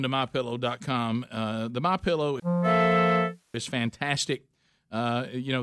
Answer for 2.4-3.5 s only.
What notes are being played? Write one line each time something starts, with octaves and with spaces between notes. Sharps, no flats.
F3
A#3 A4 E5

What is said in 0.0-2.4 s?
to MyPillow.com. Uh, the MyPillow